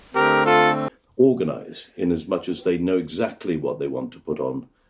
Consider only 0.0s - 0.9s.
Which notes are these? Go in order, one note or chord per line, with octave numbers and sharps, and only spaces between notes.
D3 A3 C4 G4 A#4
F4 A4